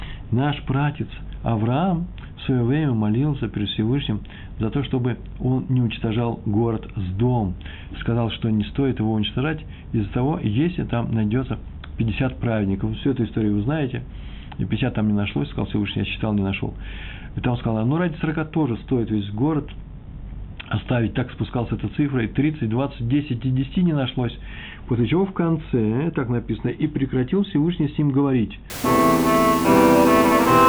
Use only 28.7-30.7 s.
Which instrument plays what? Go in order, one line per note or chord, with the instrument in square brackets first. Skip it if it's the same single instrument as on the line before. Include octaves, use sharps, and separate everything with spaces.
[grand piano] E2 C3 E3 [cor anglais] A3
[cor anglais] A3
[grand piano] E2 C3 E3 [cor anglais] G3
[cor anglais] G3
A3
G3
A3
A#3
[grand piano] C3 E3 [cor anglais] C4